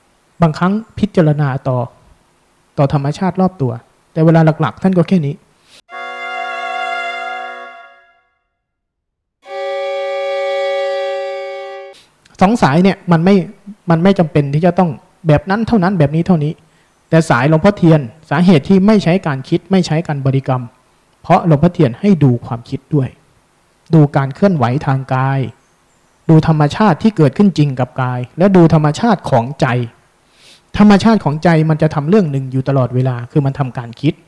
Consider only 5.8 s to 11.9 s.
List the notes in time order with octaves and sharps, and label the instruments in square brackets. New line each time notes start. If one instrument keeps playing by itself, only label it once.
[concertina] B3 F#4 C#5 [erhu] F5
[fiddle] G4 C#5